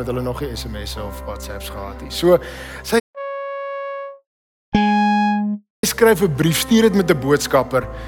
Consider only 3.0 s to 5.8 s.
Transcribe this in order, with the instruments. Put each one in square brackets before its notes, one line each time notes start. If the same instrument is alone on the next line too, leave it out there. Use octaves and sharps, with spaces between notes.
[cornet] C#5
[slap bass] G#3 [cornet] G#5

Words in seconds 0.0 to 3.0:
het hulle nog nie SMS'e of WhatsApps gehad nie. So sy